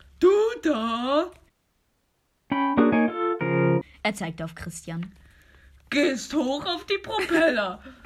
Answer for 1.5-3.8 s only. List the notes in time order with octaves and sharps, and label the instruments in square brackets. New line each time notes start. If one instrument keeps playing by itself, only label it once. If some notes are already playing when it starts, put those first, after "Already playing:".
[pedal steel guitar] C#4 G5 B5
A#3 C#4 D4 F#4 G#4
A#3 D#4 C#5 G#5
F4 A4
C#3 F3 A#4